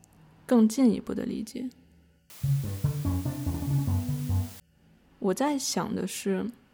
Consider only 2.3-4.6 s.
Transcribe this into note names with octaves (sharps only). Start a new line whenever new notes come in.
C#3
G2
D3
F2 C#4
C3 D4
E2 C#4
D4
C#4
C#3 D4
C#4
F#2 B3
D3
F#2